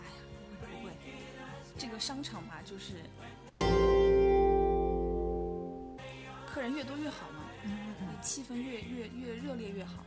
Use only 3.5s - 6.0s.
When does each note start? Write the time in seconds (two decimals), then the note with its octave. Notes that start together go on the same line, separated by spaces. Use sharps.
3.61 A1 F2 G4 A#4 C6